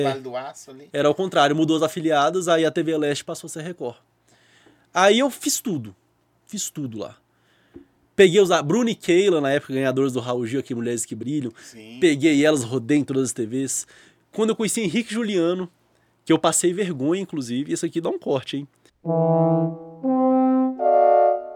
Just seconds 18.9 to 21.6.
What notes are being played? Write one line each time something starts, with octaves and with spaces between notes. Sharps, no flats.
D#3 E3
C4
F#4 A4 D5 D#5 F5